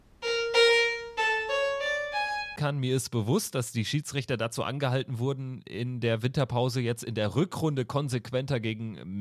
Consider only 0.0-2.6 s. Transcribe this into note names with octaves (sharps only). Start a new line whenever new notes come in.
A#4
A#4
A4
C#5
D5
G#5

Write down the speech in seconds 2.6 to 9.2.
kann. Mir ist bewusst, dass die Schiedsrichter dazu angehalten wurden, in der Winterpause jetzt in der Rückrunde konsequenter gegen